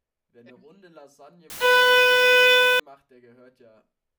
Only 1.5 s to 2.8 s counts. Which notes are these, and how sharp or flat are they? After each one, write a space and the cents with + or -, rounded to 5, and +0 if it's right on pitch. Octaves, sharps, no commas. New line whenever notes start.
B4 +20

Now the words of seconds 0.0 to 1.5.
wer eine runde Lasagne